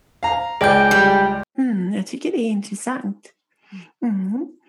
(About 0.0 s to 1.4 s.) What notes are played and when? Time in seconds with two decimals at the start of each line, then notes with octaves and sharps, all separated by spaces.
0.23 F5 A#5
0.61 C#2 G#4 D5 G5 G6
0.91 G3